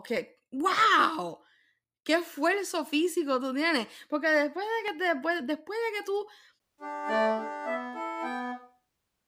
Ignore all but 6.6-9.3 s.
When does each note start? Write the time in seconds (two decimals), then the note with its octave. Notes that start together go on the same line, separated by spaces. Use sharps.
6.80 D4 G4
7.08 A3 D5
7.37 D4 G4
7.65 B3 E5
7.94 E4 A4
8.22 B3 G5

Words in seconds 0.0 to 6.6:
¡Qué, ¡Wow! qué esfuerzo físico tú tienes. Porque después de que después, después de que tú